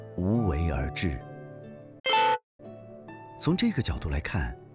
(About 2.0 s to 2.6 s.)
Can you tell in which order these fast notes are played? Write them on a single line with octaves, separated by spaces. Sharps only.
C5 A4 A5 B4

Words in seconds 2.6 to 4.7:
从这个角度来看。